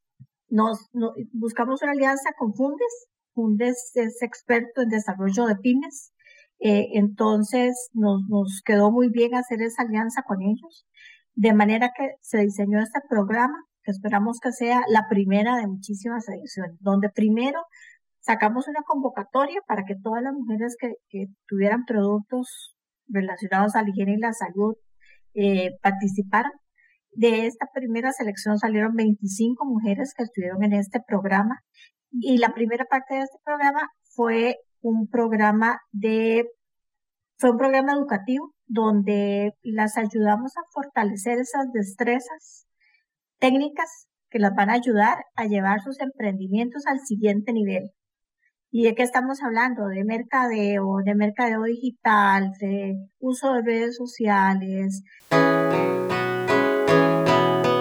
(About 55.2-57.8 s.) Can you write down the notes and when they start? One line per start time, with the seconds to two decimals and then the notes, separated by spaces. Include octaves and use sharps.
55.31 E3 C#4 E4 G#4 B4
55.70 B2 F#3 C#4
56.09 B2 B3 F#4 B4
56.48 G#3 C#4 E4 B4
56.88 E3 C#4 G#4
57.26 B2 B3 E4
57.64 B3